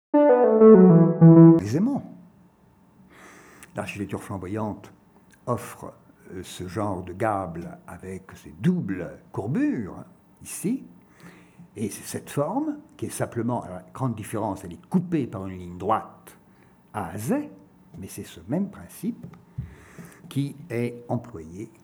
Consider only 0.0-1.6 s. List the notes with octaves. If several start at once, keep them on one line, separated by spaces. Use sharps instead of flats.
D4
B3
A3
A3
F#3
E3
E3
E3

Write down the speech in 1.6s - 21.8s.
aisément. L'architecture flamboyante offre euh, ce genre de gable avec ces doubles courbures, ici, et c'est cette forme qui est simplement, la grande différence, elle est coupée par une ligne droite à Z, mais c'est ce même principe qui est employé